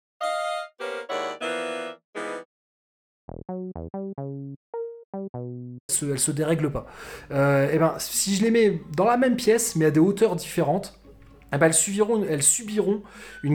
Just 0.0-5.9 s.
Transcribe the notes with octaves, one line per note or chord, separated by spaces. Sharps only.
D#5 F5
A#3 B3 C#4 G4 A#4 C5
D#2 G#3 E4 C#5 D5 F#5
E3 F3 A#3 B3 D5 E5
E3 F3 G3 G#3 B3 D#4
E1
F#3
E2
G3
C#3
A#4
G3
B2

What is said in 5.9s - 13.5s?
se, elles se dérèglent pas. Euh, et ben, si je les mets dans la même pièce, mais à des hauteurs différentes, eh ben, elles, subiront, elles subiront une